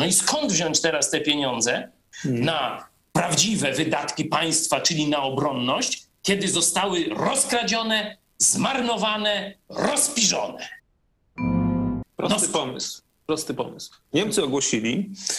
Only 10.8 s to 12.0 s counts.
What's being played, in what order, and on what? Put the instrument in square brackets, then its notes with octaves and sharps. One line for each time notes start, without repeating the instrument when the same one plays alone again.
[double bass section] A1 G#2 F3 [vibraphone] B3